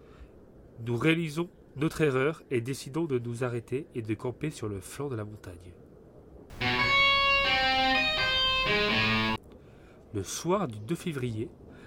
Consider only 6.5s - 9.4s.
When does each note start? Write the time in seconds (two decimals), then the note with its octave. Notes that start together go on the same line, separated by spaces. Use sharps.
6.61 B2
6.79 C#5
7.45 C4
7.95 D#5
8.18 C5
8.67 G#3
8.89 A2